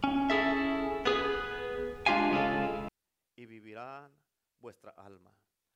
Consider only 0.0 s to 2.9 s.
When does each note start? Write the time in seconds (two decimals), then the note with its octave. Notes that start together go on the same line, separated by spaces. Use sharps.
0.04 C#4
0.30 C#4 E4 G#4 A4 E5
1.05 B3 G#4 B4
2.06 G#3 D4 F4 G4 F5 G#5
2.31 C#3 G#3 F4 A4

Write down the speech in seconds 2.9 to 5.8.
y vivirá vuestra alma,